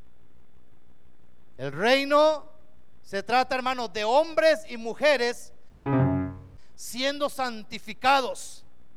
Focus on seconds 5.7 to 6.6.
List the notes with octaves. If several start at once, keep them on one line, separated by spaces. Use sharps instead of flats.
C#3
C3
F#2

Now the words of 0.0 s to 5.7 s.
El reino se trata, hermanos, de hombres y mujeres